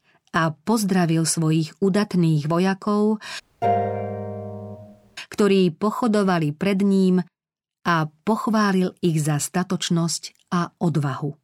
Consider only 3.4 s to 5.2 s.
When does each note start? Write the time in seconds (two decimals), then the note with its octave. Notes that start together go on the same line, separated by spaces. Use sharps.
3.62 G#2 G3 A#4 F5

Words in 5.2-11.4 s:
ktorí pochodovali pred ním a pochválil ich za statočnosť a odvahu.